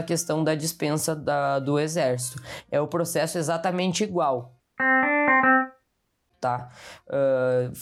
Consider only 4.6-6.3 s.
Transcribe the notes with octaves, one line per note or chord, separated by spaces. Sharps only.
C4
D4
C4
C4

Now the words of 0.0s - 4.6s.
questão da dispensa da, do exército. É o processo exatamente igual,